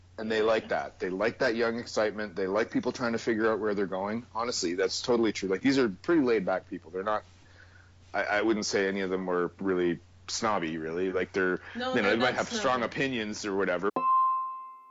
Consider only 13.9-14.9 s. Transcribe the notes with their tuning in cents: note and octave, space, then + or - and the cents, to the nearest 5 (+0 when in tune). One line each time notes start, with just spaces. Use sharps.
C6 +0 E6 +0